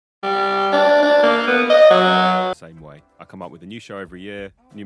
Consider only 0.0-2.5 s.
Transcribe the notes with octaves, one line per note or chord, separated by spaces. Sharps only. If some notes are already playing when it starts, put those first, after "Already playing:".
G3
D4
D4
A#3
B3
D#5
F#3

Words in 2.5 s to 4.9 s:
same way. I come up with a new show every year, new